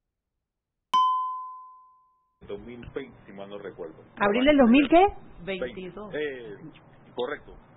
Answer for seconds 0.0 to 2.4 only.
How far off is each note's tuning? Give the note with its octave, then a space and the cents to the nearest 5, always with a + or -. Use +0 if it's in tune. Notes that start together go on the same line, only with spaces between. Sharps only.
C6 -45